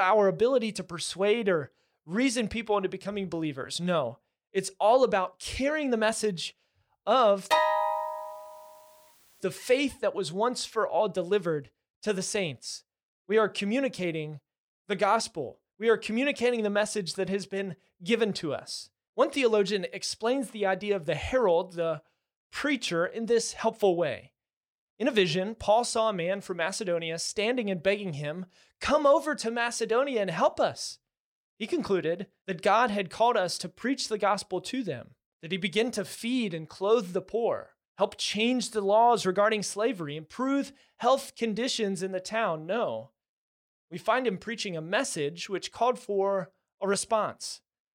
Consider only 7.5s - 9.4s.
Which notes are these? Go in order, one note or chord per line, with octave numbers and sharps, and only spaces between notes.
D#5 G#5 A#5 B5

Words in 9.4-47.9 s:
the faith that was once for all delivered to the saints. We are communicating the gospel. We are communicating the message that has been given to us. One theologian explains the idea of the herald, the preacher, in this helpful way. In a vision, Paul saw a man from Macedonia standing and begging him, Come over to Macedonia and help us. He concluded that God had called us to preach the gospel to them, that he began to feed and clothe the poor, help change the laws regarding slavery, improve health conditions in the town. No, we find him preaching a message which called for a response.